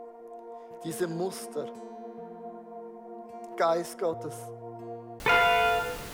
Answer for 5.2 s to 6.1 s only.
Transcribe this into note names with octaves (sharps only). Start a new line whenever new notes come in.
A4 B4 F5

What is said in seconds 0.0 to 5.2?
diese Muster. Geist Gottes,